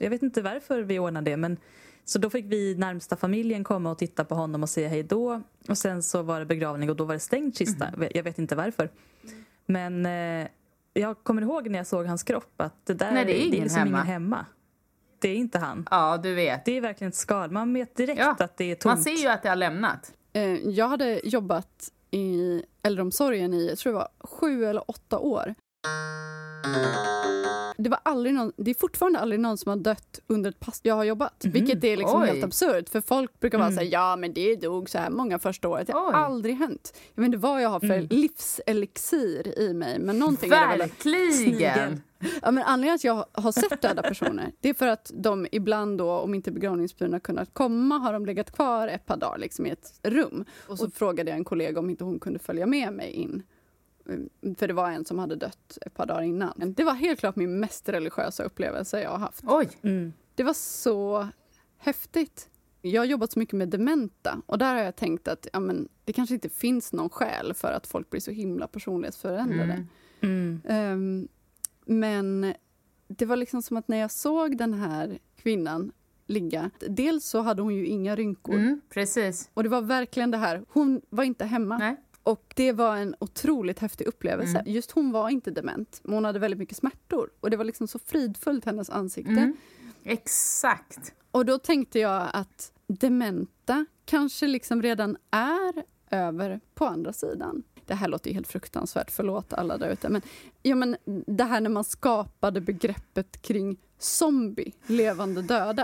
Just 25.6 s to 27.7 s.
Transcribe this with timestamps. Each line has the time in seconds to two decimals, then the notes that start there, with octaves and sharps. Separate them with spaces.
25.84 D#3
26.64 C#3
26.74 C3
26.83 A#2
26.93 G#2
27.04 G#2
27.23 G2
27.44 G#2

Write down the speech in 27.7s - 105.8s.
Det, var aldrig någon, det är fortfarande aldrig någon som har dött under ett pass jag har jobbat. Vilket är liksom Oj. helt absurt. För folk brukar vara säga ja men det dog så här många första året. Det har Oj. aldrig hänt. Jag vet inte vad jag har för livselixir i mig. Men någonting är det väl. Verkligen! Ja, men anledningen att jag har sett döda personer det är för att de ibland då, om inte begravningsbyrån har kunnat komma har de legat kvar ett par dagar liksom, i ett rum. Och så frågade jag en kollega om inte hon kunde följa med mig in. Mm, För det var en som hade dött ett par dagar innan. Det var helt klart min mest religiösa upplevelse jag har haft. Oj! Mm. Det var så häftigt. Jag har jobbat så mycket med dementa och där har jag tänkt att ja, men, det kanske inte finns någon skäl för att folk blir så himla personlighetsförändrade. Mm. Mm. Ehm, men det var liksom som att när jag såg den här kvinnan ligga, dels så hade hon ju inga rynkor Mm, precis. och det var verkligen det här, hon var inte hemma. Nej. Och det var en otroligt häftig upplevelse. Mm. Just hon var inte dement, men hon hade väldigt mycket smärtor. Och det var liksom så fridfullt, hennes ansikte. Mm. Exakt. Och då tänkte jag att dementa kanske liksom redan är över på andra sidan. Det här låter ju helt fruktansvärt, förlåt alla där ute. Men, ja, men det här när man skapade begreppet kring zombie, levande döda.